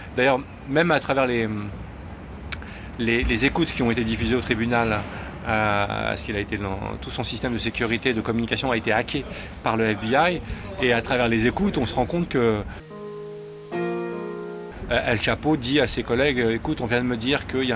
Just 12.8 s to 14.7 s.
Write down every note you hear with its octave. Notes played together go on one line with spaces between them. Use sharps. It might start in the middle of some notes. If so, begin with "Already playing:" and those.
Already playing: D#3
G#3
F3 A#3 F4 A#4
G#3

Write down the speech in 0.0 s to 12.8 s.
d'ailleurs, même à travers les, les, écoutes qui ont été diffusées au tribunal, parce qu'il a été dans, tout son système de sécurité, de communication a été hacké par le FBI. Et à travers les écoutes, on se rend compte que